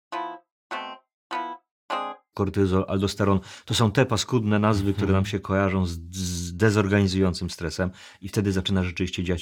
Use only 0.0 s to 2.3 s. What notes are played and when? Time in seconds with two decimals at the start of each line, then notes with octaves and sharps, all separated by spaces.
0.12 F3 B3 E4
0.71 B2 A3 C4
1.31 F3 B3 E4
1.90 D3 G#3 C4 G#4